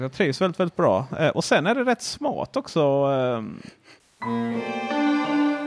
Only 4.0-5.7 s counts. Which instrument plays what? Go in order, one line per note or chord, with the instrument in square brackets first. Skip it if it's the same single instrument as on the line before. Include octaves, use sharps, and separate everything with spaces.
[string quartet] A#2 A#3 [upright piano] B5 B6
[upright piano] B2 A3 A#3 [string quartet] C5 D5 G5
[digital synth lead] D4
[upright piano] D#3 D#5 F7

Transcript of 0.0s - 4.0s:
Jag trivs väldigt, väldigt bra. Eh, och sen är det rätt smart också. Eh,